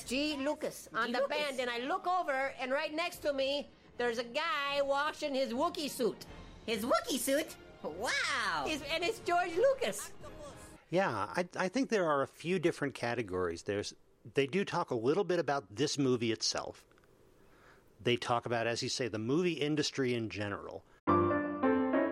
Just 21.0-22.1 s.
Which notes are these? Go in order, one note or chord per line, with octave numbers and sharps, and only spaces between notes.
G2 F3 D6
D4
C4 A4
C#4 D#4 E4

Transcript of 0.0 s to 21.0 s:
G. Lucas on G. the Lucas. band. And I look over, and right next to me, there's a guy washing his Wookiee suit. His Wookiee suit? Wow. It's- and it's George Lucas. Yeah, I, I think there are a few different categories. There's they do talk a little bit about this movie itself. They talk about, as you say, the movie industry in general,